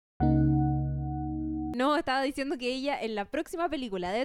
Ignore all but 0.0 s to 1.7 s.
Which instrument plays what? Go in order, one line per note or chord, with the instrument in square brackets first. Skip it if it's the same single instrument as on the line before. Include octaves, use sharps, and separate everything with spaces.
[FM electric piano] C#2 C#3 A#3 D#4 F#5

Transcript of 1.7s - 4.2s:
no, estaba diciendo que ella en la próxima película de